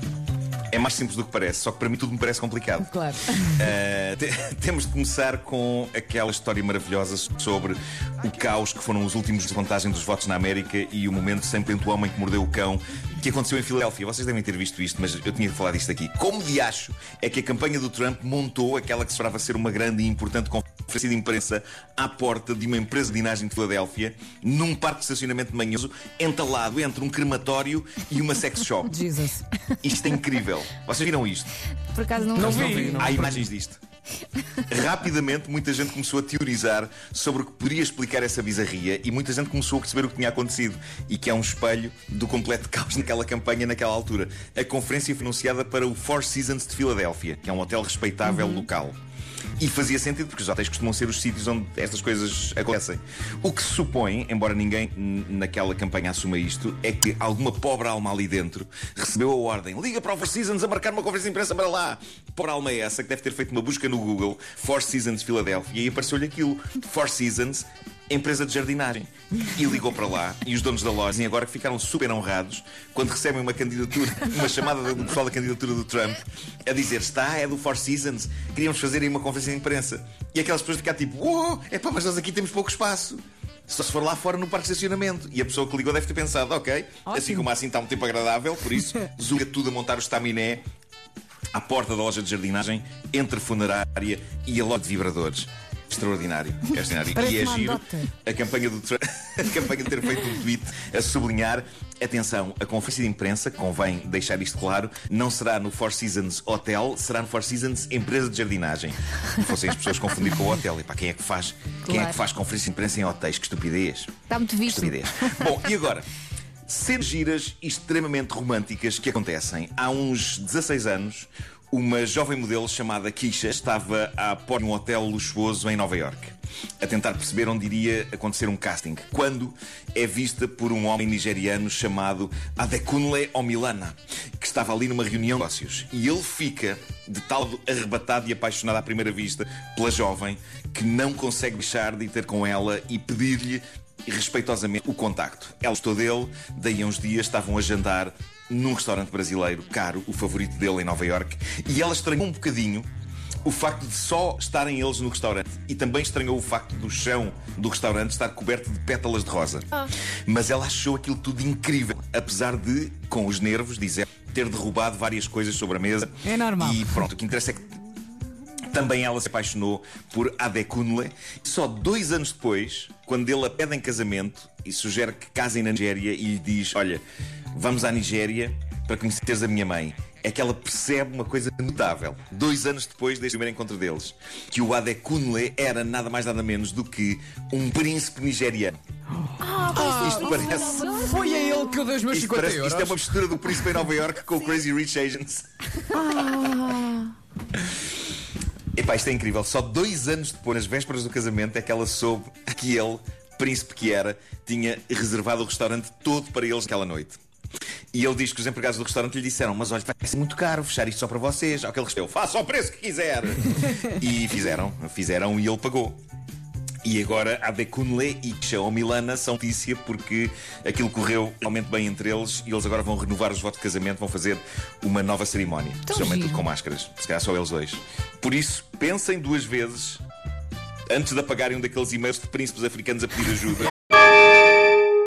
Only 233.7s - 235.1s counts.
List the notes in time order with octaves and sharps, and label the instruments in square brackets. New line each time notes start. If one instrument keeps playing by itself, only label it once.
[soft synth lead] G#4 [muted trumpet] D#5 [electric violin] A5 D7 [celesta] D6 G#6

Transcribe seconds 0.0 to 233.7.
É mais simples do que parece, só que para mim tudo me parece complicado. Claro. Uh, te- temos de começar com aquela história maravilhosa sobre o caos que foram os últimos de contagem dos votos na América e o momento sem pento o homem que mordeu o cão que aconteceu em Filadélfia. Vocês devem ter visto isto, mas eu tinha de falar disto aqui. Como de acho é que a campanha do Trump montou aquela que se esperava ser uma grande e importante conferência de imprensa à porta de uma empresa de dinagem de Filadélfia, num parque de estacionamento manhoso, entalado entre um crematório e uma sex shop. Jesus. Isto é incrível. Vocês viram isto? Por acaso não, Não vi. vi. não Há imagens disto. Rapidamente, muita gente começou a teorizar sobre o que poderia explicar essa bizarria e muita gente começou a perceber o que tinha acontecido e que é um espelho do completo caos naquela campanha, naquela altura. A conferência foi anunciada para o Four Seasons de Filadélfia, que é um hotel respeitável local. E fazia sentido, porque os hotéis costumam ser os sítios onde estas coisas acontecem. O que se supõe, embora ninguém naquela campanha assuma isto, é que alguma pobre alma ali dentro recebeu a ordem: liga para o Four Seasons a marcar uma conferência de imprensa para lá. Pobre alma é essa que deve ter feito uma busca no Google, Four Seasons Filadélfia, e apareceu-lhe aquilo: Four Seasons. Empresa de jardinagem. E ligou para lá e os donos da loja, e agora que ficaram super honrados quando recebem uma candidatura, uma chamada do pessoal da candidatura do Trump a dizer: está, é do Four Seasons, queríamos fazer aí uma conferência de imprensa. E aquelas pessoas ficam tipo: oh, é pá, mas nós aqui temos pouco espaço. Só se for lá fora no parque de estacionamento. E a pessoa que ligou deve ter pensado: ok, assim Ótimo. como assim está um tempo agradável, por isso, zuga tudo a montar o estaminé à porta da loja de jardinagem, entre funerária e a loja de vibradores. Extraordinário. É extraordinário. Parece e é giro a campanha, do, a campanha de ter feito um tweet a sublinhar. Atenção, a conferência de imprensa, convém deixar isto claro, não será no Four Seasons Hotel, será no Four Seasons Empresa de Jardinagem. Não fossem as pessoas confundir com o hotel. E pá, quem é que faz? Quem é Claro. que faz conferência de imprensa em hotéis? Que estupidez. Está muito visto. Estupidez. Bom, e agora? Cenas giras e extremamente românticas que acontecem. Há uns 16 anos, uma jovem modelo chamada Kisha estava a pôr num hotel luxuoso em Nova York, a tentar perceber onde iria acontecer um casting, quando é vista por um homem nigeriano chamado Adekunle Omilana, que estava ali numa reunião de negócios. E ele fica de tal arrebatado e apaixonado à primeira vista pela jovem que não consegue deixar de ir ter com ela e pedir-lhe e respeitosamente o contacto. Ela gostou dele, daí a uns dias estavam a jantar num restaurante brasileiro, caro, o favorito dele em Nova York, e ela estranhou um bocadinho o facto de só estarem eles no restaurante e também estranhou o facto do chão do restaurante estar coberto de pétalas de rosa. Mas ela achou aquilo tudo incrível, apesar de, com os nervos, dizer, ter derrubado várias coisas sobre a mesa. É normal. E pronto, o que interessa é que também ela se apaixonou por Adekunle. Só dois anos depois, quando ele a pede em casamento e sugere que casem na Nigéria e lhe diz: Olha, vamos à Nigéria para conheceres a minha mãe. É que ela percebe uma coisa notável. Dois anos depois deste primeiro encontro deles, que o Adekunle era nada mais nada menos do que um príncipe nigeriano. Isto parece. Foi a ele que eu dei os meus Isto, 50 parece, euros. isto é uma mistura do Príncipe em Nova York com o Crazy Rich Asians. Epá, isto é incrível. Só dois anos depois, nas vésperas do casamento, é que ela soube que ele, príncipe que era, tinha reservado o restaurante todo para eles naquela noite. E ele diz que os empregados do restaurante lhe disseram: Mas olha, vai ser muito caro fechar isto só para vocês. Ao que ele respondeu: Faça o preço que quiser. e fizeram, fizeram e ele pagou. E agora a Becunle e Ksha Milana são notícia porque aquilo correu realmente bem entre eles e eles agora vão renovar os votos de casamento, vão fazer uma nova cerimónia. Especialmente giro. tudo com máscaras. Se calhar só eles dois. Por isso, pensem duas vezes antes de apagarem um daqueles e-mails de príncipes africanos a pedir ajuda.